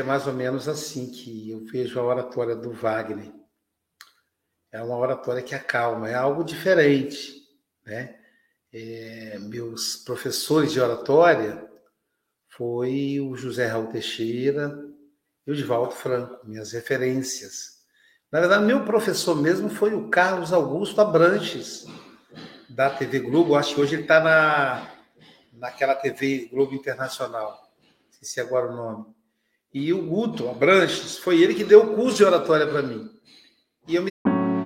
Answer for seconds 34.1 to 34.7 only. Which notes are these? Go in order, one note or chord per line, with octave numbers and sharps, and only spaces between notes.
A2 F#3 A3 C#4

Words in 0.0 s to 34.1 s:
é mais ou menos assim que eu vejo a oratória do Wagner. É uma oratória que acalma, é algo diferente, né? É, meus professores de oratória foi o José Raul Teixeira e o Divaldo Franco, minhas referências. Na verdade, meu professor mesmo foi o Carlos Augusto Abranches, da TV Globo. Acho que hoje ele está na, naquela TV Globo Internacional esqueci agora o nome. E o Guto Abranches, foi ele que deu o curso de oratória para mim. E eu me